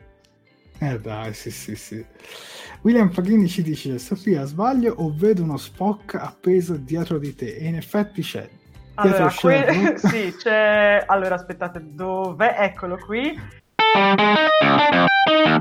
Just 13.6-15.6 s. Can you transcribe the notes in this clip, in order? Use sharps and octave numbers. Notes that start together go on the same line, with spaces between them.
A4
G3
G#3
D#4
D#5
C#2
D4
F2
G5
D#4
D#2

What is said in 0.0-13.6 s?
Eh dai, sì, sì, sì. William Faghini ci dice: Sofia, sbaglio o vedo uno Spock appeso dietro di te? E in effetti c'è. Allora, que- sì, c'è... Allora, aspettate, dov'è? Eccolo qui.